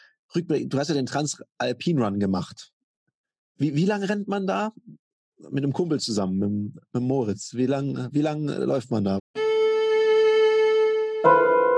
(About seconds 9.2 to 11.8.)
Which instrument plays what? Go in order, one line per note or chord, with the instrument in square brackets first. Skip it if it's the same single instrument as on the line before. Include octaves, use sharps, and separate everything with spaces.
[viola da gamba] A4
[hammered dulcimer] B4 C5 F5